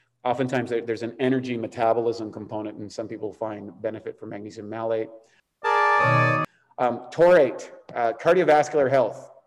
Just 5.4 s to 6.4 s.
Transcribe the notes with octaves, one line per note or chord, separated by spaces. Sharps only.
G#4 A#4 D5 A5
B2 D#3 C#5 D#6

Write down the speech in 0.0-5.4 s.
Oftentimes, there's an energy metabolism component, and some people find benefit from magnesium malate.